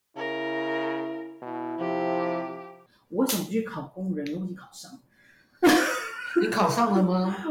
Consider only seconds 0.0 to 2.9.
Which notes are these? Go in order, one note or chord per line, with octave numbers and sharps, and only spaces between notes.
C#3 E4 A#4
B2 E4
C3 F3 G4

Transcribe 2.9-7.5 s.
我为什么不去考公务员？我已经考上了。你考上了吗？